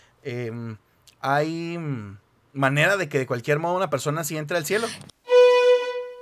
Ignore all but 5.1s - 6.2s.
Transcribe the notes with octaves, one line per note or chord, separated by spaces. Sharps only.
B4